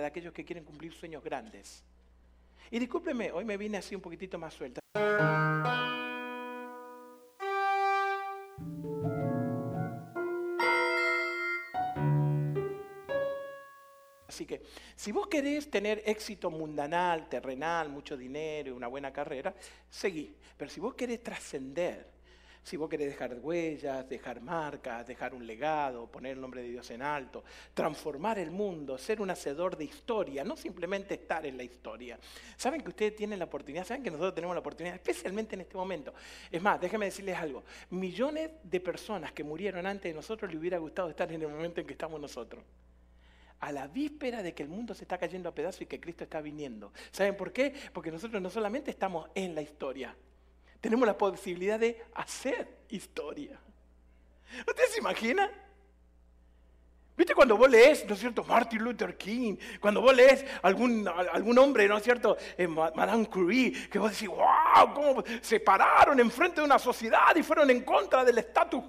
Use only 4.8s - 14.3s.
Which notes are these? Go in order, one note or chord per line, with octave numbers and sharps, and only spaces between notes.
G#3
D#3
B3
G4
C#3 E3 D4
A4
A#2 D#3 C#4 E5 F5
B2 D#3 B3 E4 C#5
C3 E3 A#3 F5 F#5
F4 B4
B4 E5 A#5 C#6 F6 C7
A#6
F#5
D2
G4
C#5